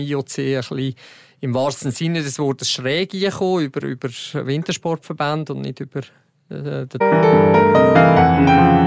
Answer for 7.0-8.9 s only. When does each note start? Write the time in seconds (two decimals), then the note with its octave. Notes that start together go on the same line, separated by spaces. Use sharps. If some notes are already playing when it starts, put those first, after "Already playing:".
Already playing: G3 A#4
7.12 E3
7.23 A4
7.33 G2
7.54 A3 A#4
7.74 C3 D#5
7.95 E3 F5
8.16 F2 F#5
8.38 C#3
8.47 G5
8.58 F3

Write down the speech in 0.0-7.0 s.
IOC ein bisschen im wahrsten Sinne des Wortes schräg gekommen, über, über Wintersportverband und nicht über äh, den